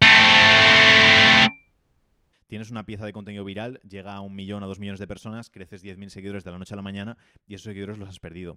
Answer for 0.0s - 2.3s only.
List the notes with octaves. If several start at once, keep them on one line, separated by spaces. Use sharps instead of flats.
A3 C4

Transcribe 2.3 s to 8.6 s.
Tienes una pieza de contenido viral, llega a un millón o dos millones de personas, creces 10.000 seguidores de la noche a la mañana y esos seguidores los has perdido,